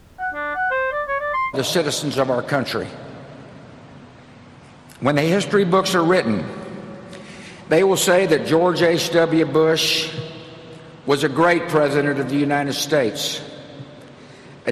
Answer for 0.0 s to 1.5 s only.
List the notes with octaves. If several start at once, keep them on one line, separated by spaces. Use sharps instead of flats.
F#5
D4
F#5
C5
D5
C#5
D5
C6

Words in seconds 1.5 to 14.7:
the citizens of our country. When the history books are written, they will say that George H.W. Bush was a great president of the United States, a